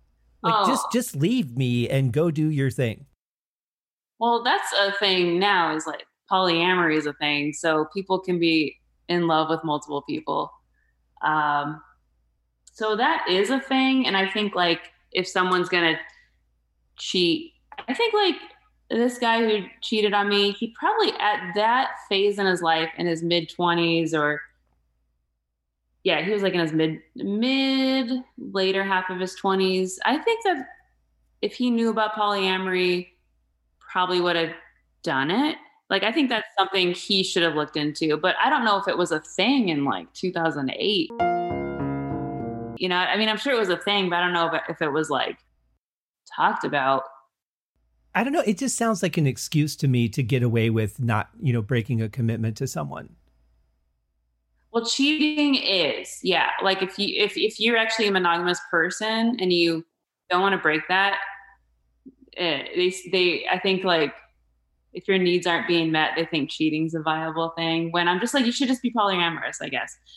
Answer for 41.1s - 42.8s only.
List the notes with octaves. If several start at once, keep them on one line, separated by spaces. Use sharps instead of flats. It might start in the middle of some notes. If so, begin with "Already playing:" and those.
Already playing: A#3
F3 F5
C#2
C#3
C2
A#2